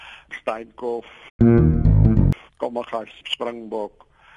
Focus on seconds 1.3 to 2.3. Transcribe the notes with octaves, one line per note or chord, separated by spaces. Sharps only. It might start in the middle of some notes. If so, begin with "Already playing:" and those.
A#2
D#2
D#1
G#1
A2
F#1